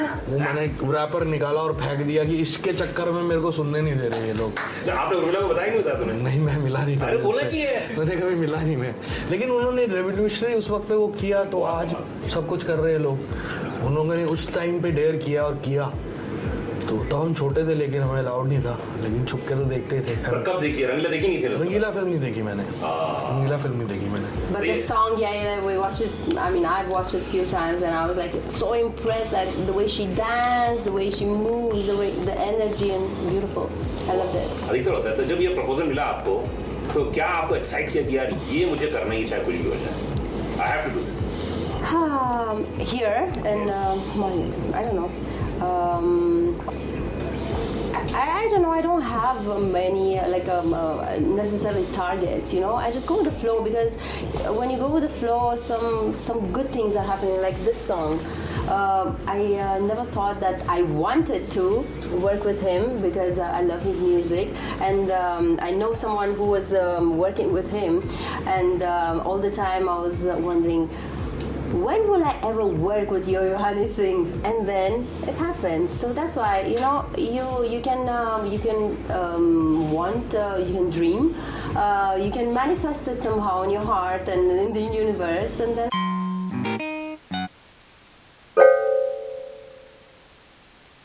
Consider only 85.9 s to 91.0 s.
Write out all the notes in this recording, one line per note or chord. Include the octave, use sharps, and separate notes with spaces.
F#3 C6
G2 B2
A2 G4 A#4
D#4
F#2 F#5
A4 C5 C#5 F5 G5